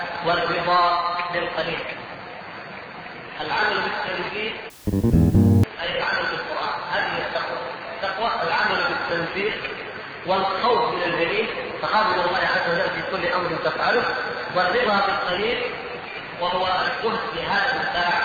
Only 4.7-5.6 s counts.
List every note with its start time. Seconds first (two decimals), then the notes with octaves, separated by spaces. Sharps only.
4.87 G#2
4.93 G2
5.04 A#2
5.13 E2 G#2
5.34 G2 A#2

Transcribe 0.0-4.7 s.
والرضا بالقليل العمل بالتنفيذ